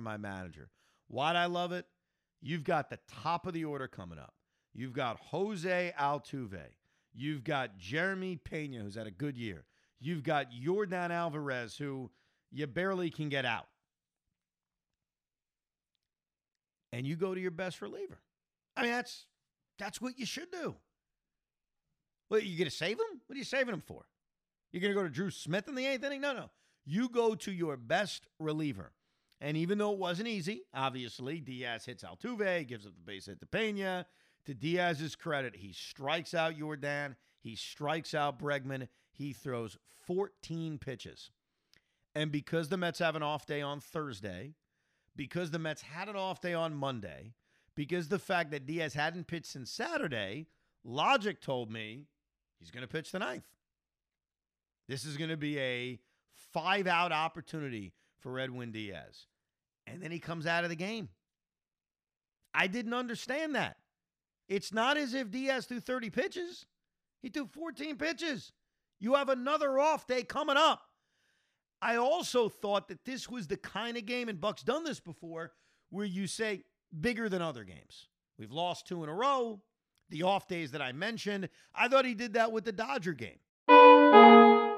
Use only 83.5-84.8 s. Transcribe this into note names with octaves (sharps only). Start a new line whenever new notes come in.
D4 B4
A#3 G#4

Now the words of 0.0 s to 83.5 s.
my manager. Why'd I love it? You've got the top of the order coming up. You've got Jose Altuve. You've got Jeremy Pena, who's had a good year. You've got Yordan Alvarez, who you barely can get out. And you go to your best reliever. I mean, that's that's what you should do. What, you to save him? What are you saving him for? You're to go to Drew Smith in the eighth inning? No, no. You go to your best reliever. And even though it wasn't easy, obviously, Diaz hits Altuve, gives up the base hit to Pena. To Diaz's credit, he strikes out Jordan, He strikes out Bregman. He throws 14 pitches. And because the Mets have an off day on Thursday, because the Mets had an off day on Monday, because the fact that Diaz hadn't pitched since Saturday, logic told me he's going to pitch the ninth. This is going to be a five out opportunity for Edwin Diaz. And then he comes out of the game. I didn't understand that. It's not as if Diaz threw 30 pitches, he threw 14 pitches. You have another off day coming up. I also thought that this was the kind of game, and Buck's done this before, where you say bigger than other games. We've lost two in a row. The off days that I mentioned, I thought he did that with the Dodger game,